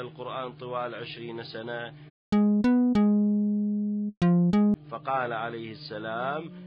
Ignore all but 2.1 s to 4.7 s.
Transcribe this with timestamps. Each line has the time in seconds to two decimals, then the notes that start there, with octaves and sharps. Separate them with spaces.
2.32 G#3
2.64 B3
2.95 G#3
4.22 F3
4.53 G#3